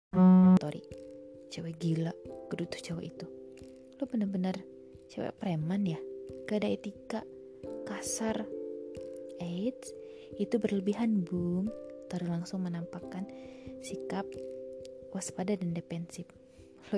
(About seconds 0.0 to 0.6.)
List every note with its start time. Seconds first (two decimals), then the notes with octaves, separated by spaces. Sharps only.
0.14 F#3